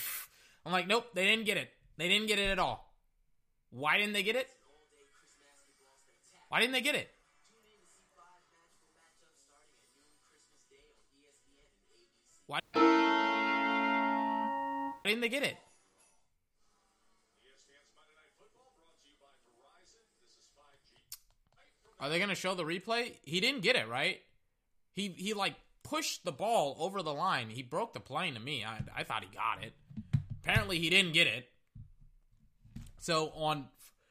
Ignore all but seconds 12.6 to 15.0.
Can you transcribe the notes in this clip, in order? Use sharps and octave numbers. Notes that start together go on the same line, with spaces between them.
A3 C#4 E4 A#4 F5 G#5 A#5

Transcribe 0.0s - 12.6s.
I'm like, nope, they didn't get it. They didn't get it at all. Why didn't they get it? Why didn't they get it? Why